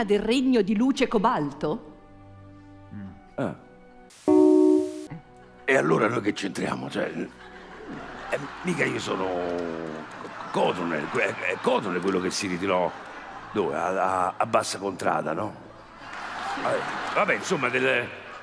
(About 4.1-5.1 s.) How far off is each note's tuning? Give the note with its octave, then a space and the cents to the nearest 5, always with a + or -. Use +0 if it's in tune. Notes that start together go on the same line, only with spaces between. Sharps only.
D#4 -25 F#4 +0